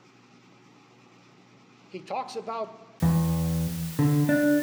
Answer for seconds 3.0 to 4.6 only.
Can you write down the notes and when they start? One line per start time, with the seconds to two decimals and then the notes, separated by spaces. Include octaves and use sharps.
3.02 E2
3.99 D3
4.29 D4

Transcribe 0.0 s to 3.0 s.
He talks about